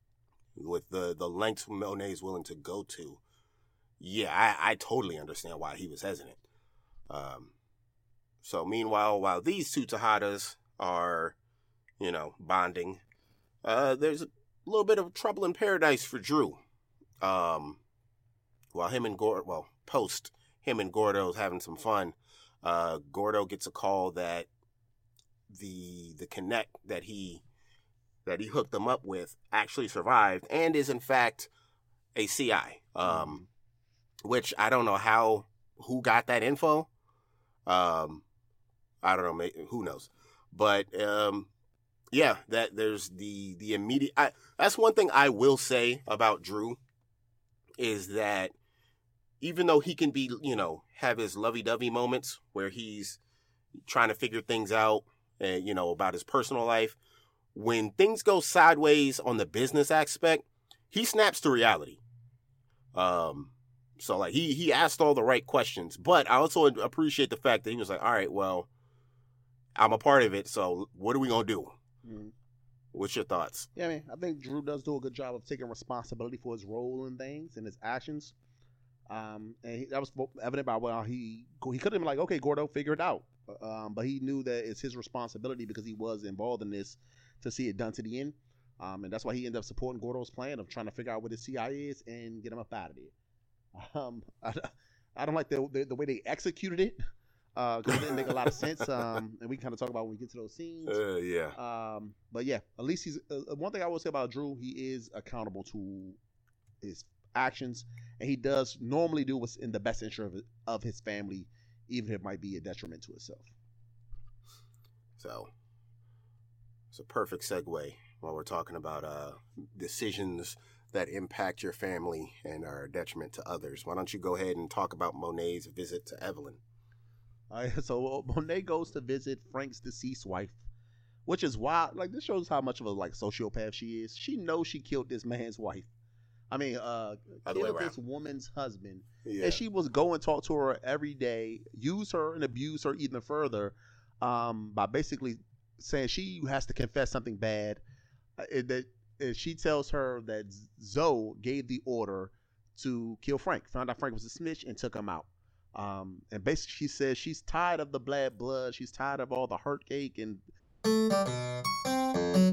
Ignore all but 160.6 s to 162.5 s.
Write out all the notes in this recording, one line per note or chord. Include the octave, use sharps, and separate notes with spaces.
A3
G3
B2
C#6
C4
F2
F#3